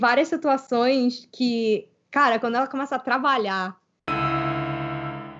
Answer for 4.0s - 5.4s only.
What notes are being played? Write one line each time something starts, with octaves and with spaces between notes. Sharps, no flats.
C#2 D3 E4 E6 D#7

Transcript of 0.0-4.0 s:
várias situações que, cara, quando ela começa a trabalhar